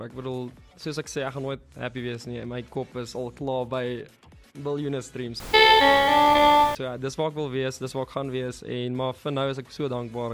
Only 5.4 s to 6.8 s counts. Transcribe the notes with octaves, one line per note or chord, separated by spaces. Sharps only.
A4
C#4
D4
D4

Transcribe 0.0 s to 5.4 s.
Ek bedoel, soos ek sê, ek gaan nooit happy wees nie. My kop is al klaar by biljoene streams.